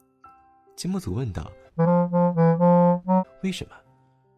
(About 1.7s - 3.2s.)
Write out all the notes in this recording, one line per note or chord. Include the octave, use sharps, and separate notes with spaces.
E3
F3
F3
E3
F3
F#3